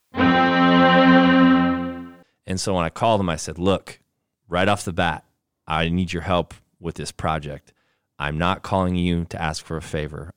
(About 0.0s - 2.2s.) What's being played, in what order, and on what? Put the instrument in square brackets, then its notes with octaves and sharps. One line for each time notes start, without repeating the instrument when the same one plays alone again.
[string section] F2 C4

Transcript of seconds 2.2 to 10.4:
And so when I called him, I said, look, right off the bat, I need your help with this project. I'm not calling you to ask for a favor.